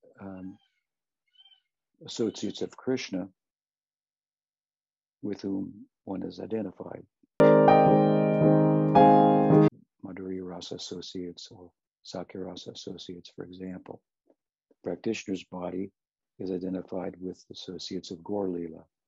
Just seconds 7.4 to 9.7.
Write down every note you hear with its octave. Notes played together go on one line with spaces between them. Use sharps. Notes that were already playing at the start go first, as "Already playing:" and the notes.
Already playing: D#3 G#3 C4 A#4 D5
D#5 G5
D#3 G#3 C4
D#3 G#3 C4
D#3 G#3 C4 F5 G#5
D#3 G#3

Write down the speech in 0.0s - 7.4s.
um, associates of Krishna with whom one is identified,